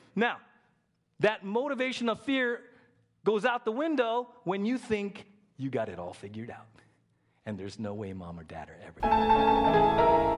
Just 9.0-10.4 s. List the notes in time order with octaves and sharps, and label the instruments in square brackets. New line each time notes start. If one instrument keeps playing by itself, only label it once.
[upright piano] A3 G#5
A5
G#5
A5
C#4 G#5
A5
G#5
E3 A5
G#4 G#5
E4 A#4 A#5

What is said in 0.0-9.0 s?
Now, that motivation of fear goes out the window when you think you got it all figured out. And there's no way mom or dad are ever